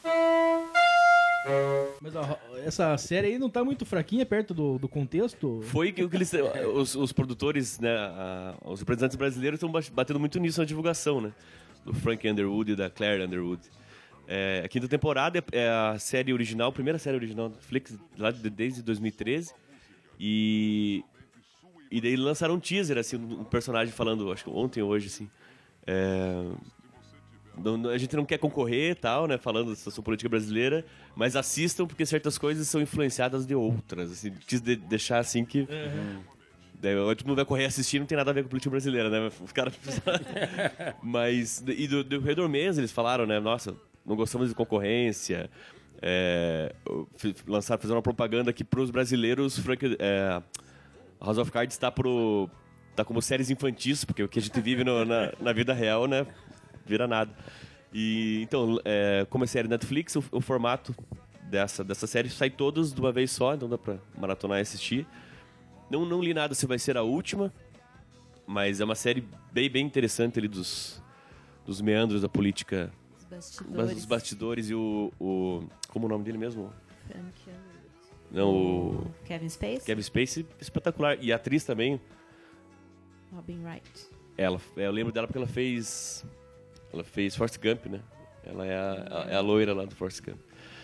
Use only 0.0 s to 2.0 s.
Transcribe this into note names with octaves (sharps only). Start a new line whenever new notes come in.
E4
F5
C#3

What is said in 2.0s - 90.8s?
Mas ó, essa série aí não tá muito fraquinha perto do, do contexto. Foi que, o que eles. Os, os produtores, né? a- os representantes brasileiros estão batendo muito nisso na divulgação, né? Do Frank Underwood e da Claire Underwood. É, a quinta temporada é- é a série original, a primeira série original da Netflix, lá de- desde 2013. E. E daí lançaram um teaser, assim, um personagem falando, acho que ontem ou hoje, assim. É, não- a gente não quer concorrer e tal, né? Falando da situação política brasileira, mas assistam porque certas coisas são influenciadas de outras. Assim, quis de- deixar assim que. Daí, todo mundo vai correr assistir, não tem nada a ver com política brasileira, né? Os caras. mas. E do, do Redor Mendes, eles falaram, né? Nossa, não gostamos de concorrência. É, lançaram, fizeram uma propaganda que pros brasileiros, Frank, é, House of Cards está pro. tá como séries infantis, porque o que a gente vive no- na, na vida real, né? Vira nada. E então, é, como é série Netflix, o, o formato dessa, dessa série sai todos de uma vez só, então dá pra maratonar e assistir. Não, não li nada se vai ser a última, mas é uma série bem, bem interessante ali dos, dos meandros da política, Os dos bastidores. bastidores e o, o. Como é o nome dele mesmo? Frank Underwood. Não, o. Kevin Space? Kevin Spacey, espetacular. E a atriz também, Robin Wright. ela, eu lembro dela porque ela fez. Ela fez Forrest Gump, né? Ela é a, a- é a loira lá do Forrest Gump.